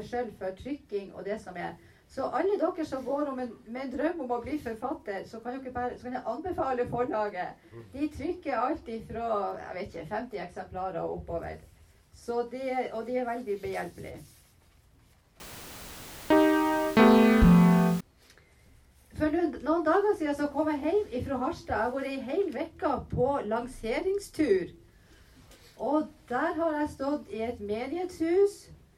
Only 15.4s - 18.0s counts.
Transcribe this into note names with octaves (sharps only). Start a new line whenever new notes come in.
D#4 G4
A3 B3 G4
F3